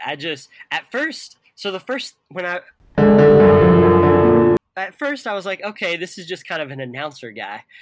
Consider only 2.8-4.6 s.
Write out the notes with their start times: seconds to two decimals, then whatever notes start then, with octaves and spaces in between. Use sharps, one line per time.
2.98 D3 G#3
3.18 D3
3.30 G3
3.40 F#2
3.61 F#2 F3
3.82 F#2
4.03 D3
4.24 A#2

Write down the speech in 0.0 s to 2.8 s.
I just at first, so the first when I